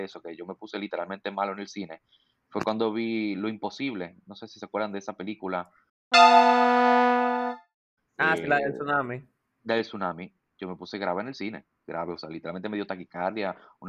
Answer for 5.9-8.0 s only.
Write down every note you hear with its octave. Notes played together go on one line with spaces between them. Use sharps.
B3 F5 A5 D#6